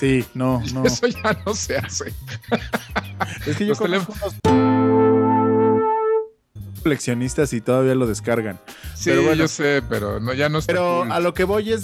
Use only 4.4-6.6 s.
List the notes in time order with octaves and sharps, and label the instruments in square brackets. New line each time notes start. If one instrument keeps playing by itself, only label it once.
[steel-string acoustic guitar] A2 C4 [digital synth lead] A4